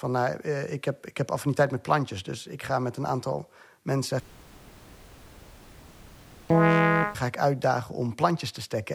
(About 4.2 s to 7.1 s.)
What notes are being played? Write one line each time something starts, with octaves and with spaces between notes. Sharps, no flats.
E3 G#3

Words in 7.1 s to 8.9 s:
ga ik uitdagen om plantjes te stekken